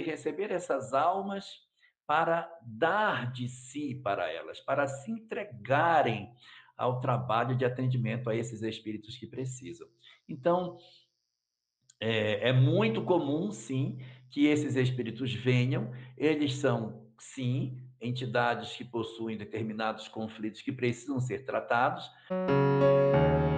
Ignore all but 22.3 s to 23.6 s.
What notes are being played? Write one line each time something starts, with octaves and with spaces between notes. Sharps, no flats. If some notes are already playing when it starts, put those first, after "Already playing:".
Already playing: F#3
C#3
C#4
D#2